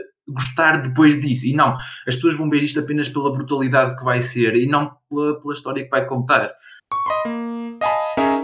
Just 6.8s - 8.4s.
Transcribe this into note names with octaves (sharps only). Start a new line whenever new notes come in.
C#6
D#5 B5 C6
A#3
D#5 F5 G#5 A5 B5
C#4 D#4 G#4 A#4 C#5 E5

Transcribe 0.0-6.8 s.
gostar depois disso. E não, as pessoas vão ver isto apenas pela brutalidade que vai ser e não pela, pela história que vai contar.